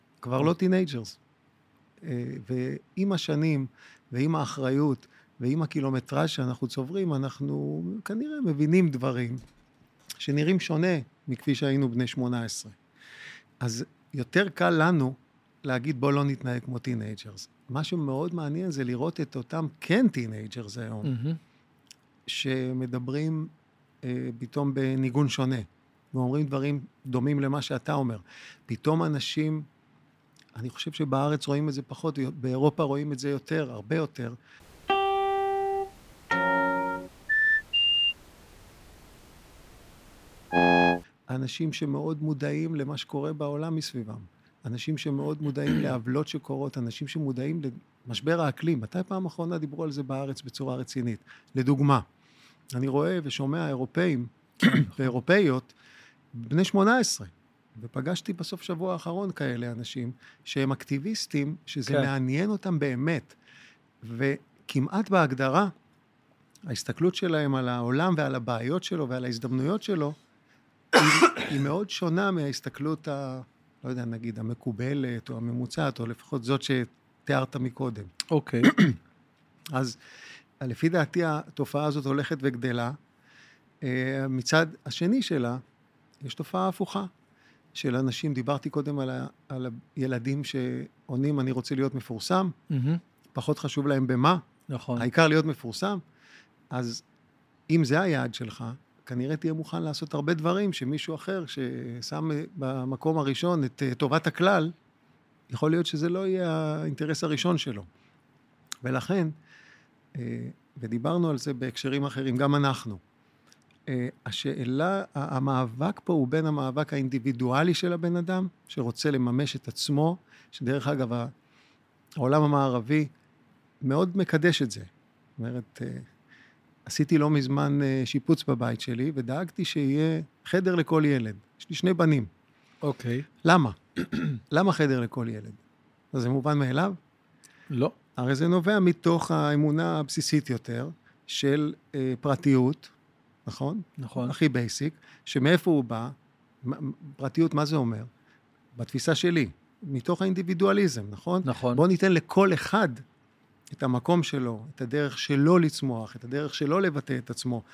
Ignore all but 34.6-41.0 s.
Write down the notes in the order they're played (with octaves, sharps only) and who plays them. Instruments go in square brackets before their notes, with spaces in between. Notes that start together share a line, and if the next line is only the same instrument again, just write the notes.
[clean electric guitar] G4
[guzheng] F3 F#3 C#4 [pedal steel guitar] A#4
[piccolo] A6
F7
[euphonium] F2 [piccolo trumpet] G#5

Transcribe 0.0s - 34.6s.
כבר לא teenagers. אה, ועם השנים, ועם האחריות, ועם הקילומטראז' שאנחנו צוברים, אנחנו כנראה מבינים דברים שנראים שונה מכפי שהיינו בני 18. אז יותר קל לנו להגיד בוא לא נתנהג כמו teenagers. מה שמאוד מעניין זה לראות את אותם כן teenagers היום, mm-hmm. שמדברים אה, פתאום בניגון שונה, ואומרים דברים דומים למה שאתה אומר. פתאום אנשים, אני חושב שבארץ רואים את זה פחות, באירופה רואים את זה יותר, הרבה יותר,